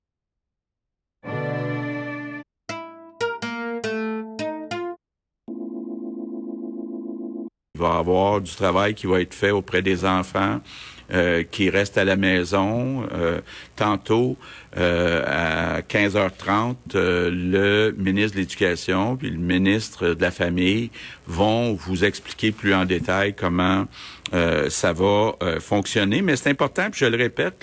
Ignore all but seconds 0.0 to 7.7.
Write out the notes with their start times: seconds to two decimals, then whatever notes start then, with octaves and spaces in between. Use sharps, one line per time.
1.26 B2 D3 A3 D4 D5
2.69 E4
3.21 A#4
3.42 A#3
3.84 A3
4.39 D#4
4.71 F4
5.48 A3 B3 C#4 E4 F4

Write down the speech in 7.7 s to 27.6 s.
va y avoir du travail qui va être fait auprès des enfants. Euh, qui restent à la maison. Euh, tantôt, à 15h30, le ministre de l'Éducation puis le ministre de la Famille vont vous expliquer plus en détail comment ça va fonctionner. Mais c'est important, puis je le répète,